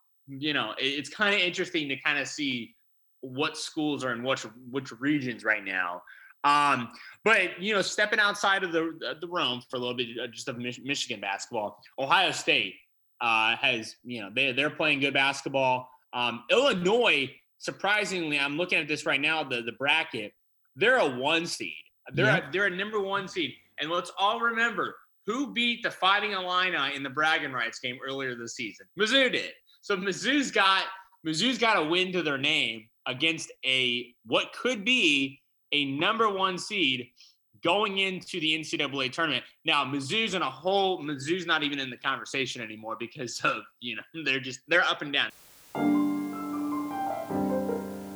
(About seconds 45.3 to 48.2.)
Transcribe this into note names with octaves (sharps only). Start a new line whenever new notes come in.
D3 G3 A#3 D4 F5
C6
E6
D6
C6
G5
F5
E5
F2 D3 G3 D5
C5
A#4